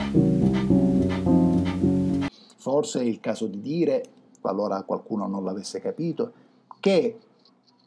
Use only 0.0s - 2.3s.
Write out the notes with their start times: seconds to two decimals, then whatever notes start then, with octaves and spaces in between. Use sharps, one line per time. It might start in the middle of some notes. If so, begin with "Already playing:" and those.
Already playing: C#2
0.14 C3 D#3 F#3
0.42 C2
0.70 C3 F#3 C#4
0.98 F#2
1.26 F3 C4 D#4
1.54 F#2
1.81 C#3 F#3
2.10 C#3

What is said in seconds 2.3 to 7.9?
Forse è il caso di dire, qualora qualcuno non l'avesse capito, che